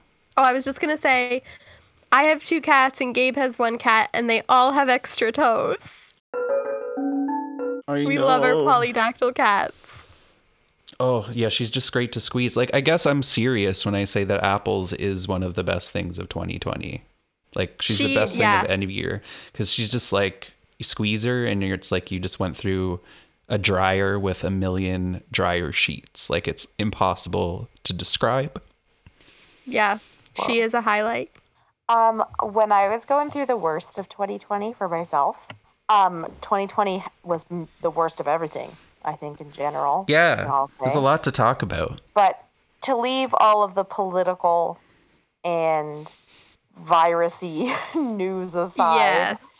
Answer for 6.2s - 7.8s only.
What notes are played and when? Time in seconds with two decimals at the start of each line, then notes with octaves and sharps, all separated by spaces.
6.34 B4
6.49 A4 C#5
6.65 A4 C#5
6.81 B4
6.97 C#4
7.12 C#4
7.28 D#4
7.59 B4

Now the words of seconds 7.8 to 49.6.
I we love our polydactyl cats. Oh, yeah, she's just great to squeeze. Like, I guess I'm serious when I say that apples is one of the best things of 2020. Like, she's the best yeah. thing of any year because she's just like, you squeeze her and you're- it's like you just went through a dryer with a million dryer sheets. Like, it's impossible to describe. Yeah, she is a highlight. Um, when I was going through the worst of 2020 for myself, um, 2020 was m- the worst of everything. I think in general. Yeah, there's a lot to talk about. But to leave all of the political and virusy news aside, Yeah.